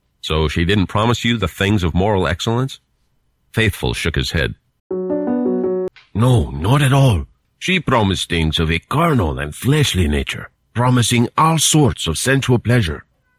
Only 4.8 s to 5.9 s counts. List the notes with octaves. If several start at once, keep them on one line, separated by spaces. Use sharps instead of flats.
F#3
D4
B3
F#3
F#3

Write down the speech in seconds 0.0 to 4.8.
So she didn't promise you the things of moral excellence? Faithful shook his head.